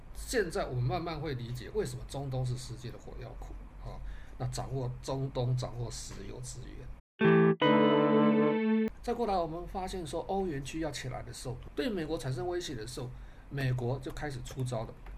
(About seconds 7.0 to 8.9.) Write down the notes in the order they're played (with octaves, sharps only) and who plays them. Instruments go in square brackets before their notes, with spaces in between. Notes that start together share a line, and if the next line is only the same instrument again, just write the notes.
[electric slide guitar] E3 A3 [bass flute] G4
[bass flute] D3 [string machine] A3 A4 [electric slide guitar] D#4 B4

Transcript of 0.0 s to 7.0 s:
现在我们慢慢会理解为什么中东是世界的火药库啊。那掌握中东，掌握石油资源。